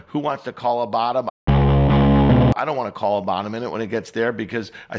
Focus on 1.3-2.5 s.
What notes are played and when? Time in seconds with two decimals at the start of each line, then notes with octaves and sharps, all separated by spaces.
1.48 C#2
1.89 C#2
2.30 B2